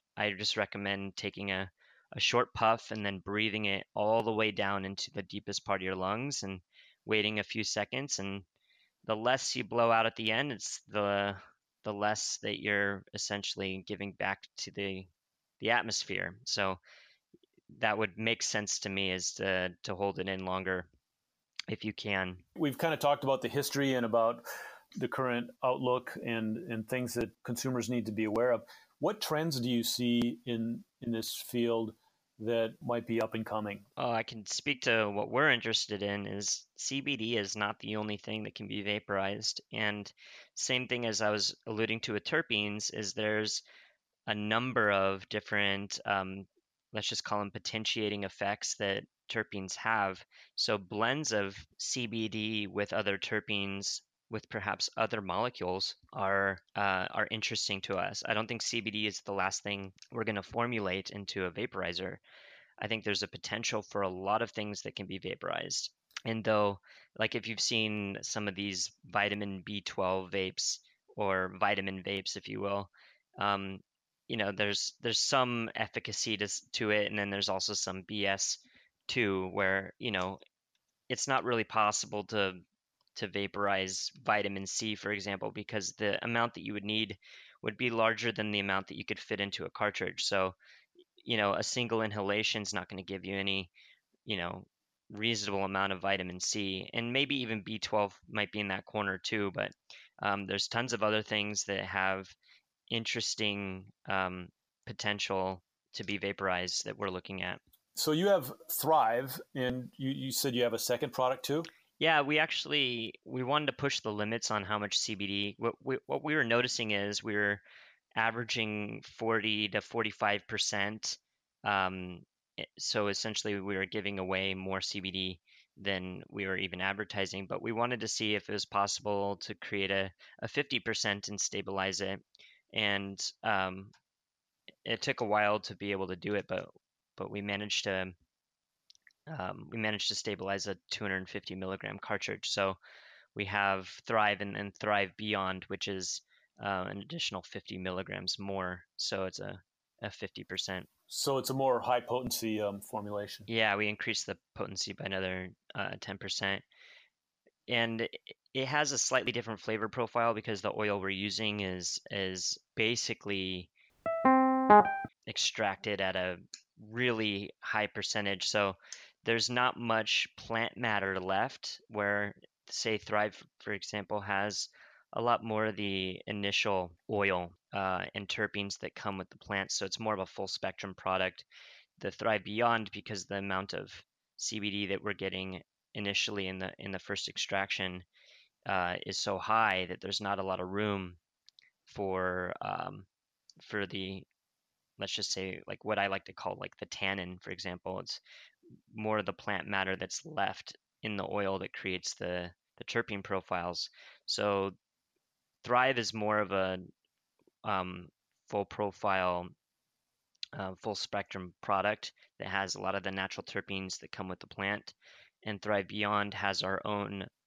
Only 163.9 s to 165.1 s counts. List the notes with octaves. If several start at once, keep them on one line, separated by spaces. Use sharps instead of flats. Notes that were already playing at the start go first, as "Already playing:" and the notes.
E5
C4
G#3
G5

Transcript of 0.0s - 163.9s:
I just recommend taking a, a short puff and then breathing it all the way down into the deepest part of your lungs and waiting a few seconds. And the less you blow out at the end, it's the the less that you're essentially giving back to the the atmosphere. So that would make sense to me is to to hold it in longer if you can. We've kind of talked about the history and about the current outlook and and things that consumers need to be aware of. What trends do you see in in this field that might be up and coming? Oh, I can speak to what we're interested in is CBD is not the only thing that can be vaporized. And same thing as I was alluding to with terpenes is there's a number of different um, let's just call them potentiating effects that terpenes have. So blends of CBD with other terpenes with perhaps other molecules are uh, are interesting to us. I don't think CBD is the last thing we're going to formulate into a vaporizer. I think there's a potential for a lot of things that can be vaporized. And though, like if you've seen some of these vitamin B12 vapes or vitamin vapes, if you will, um, you know, there's there's some efficacy to to it, and then there's also some BS too, where you know it's not really possible to to vaporize vitamin C, for example, because the amount that you would need would be larger than the amount that you could fit into a cartridge. So, you know, a single inhalation is not going to give you any, you know, reasonable amount of vitamin C, and maybe even B12 might be in that corner too. But um, there's tons of other things that have interesting um, potential to be vaporized that we're looking at. So you have Thrive, and you, you said you have a second product too. Yeah, we actually we wanted to push the limits on how much CBD. What we, what we were noticing is we were averaging 40 to 45 percent. Um, so essentially, we were giving away more CBD than we were even advertising. But we wanted to see if it was possible to create a, a 50 percent and stabilize it. And um, it took a while to be able to do it, but but we managed to um, we managed to stabilize a 250 milligram cartridge. So we have Thrive and, and Thrive Beyond, which is uh, an additional 50 milligrams more. So it's a, a 50%. So it's a more high potency um, formulation. Yeah, we increased the potency by another uh, 10%. And it has a slightly different flavor profile because the oil we're using is is basically